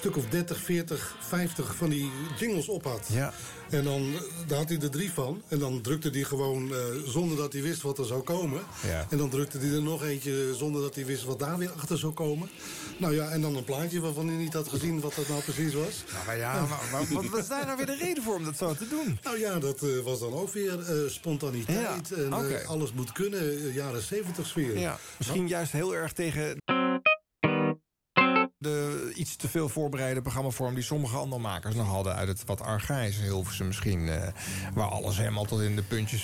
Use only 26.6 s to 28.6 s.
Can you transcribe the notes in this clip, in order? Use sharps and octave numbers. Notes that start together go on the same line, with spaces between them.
F#3 C4
D#5
D#3 G3 B3
F#3 C4 C5
A4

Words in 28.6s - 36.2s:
de iets te veel voorbereide programmavorm... die sommige andere makers nog hadden uit het wat archaïsche Hilversum misschien... eh, waar alles helemaal tot in de puntjes